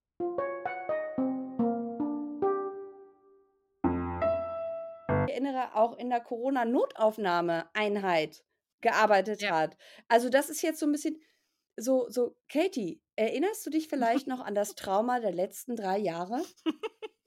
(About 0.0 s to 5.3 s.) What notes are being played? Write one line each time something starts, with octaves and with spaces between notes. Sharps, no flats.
F4
C#5
F#5
D#5
C4
A#3
D4
G4
F2
E5
G1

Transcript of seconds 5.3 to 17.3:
erinnere, auch in der Corona-Notaufnahmeeinheit gearbeitet Ja. hat. Also das ist jetzt so ein bisschen so, so, Katie, erinnerst du dich vielleicht noch an das Trauma der letzten drei Jahre?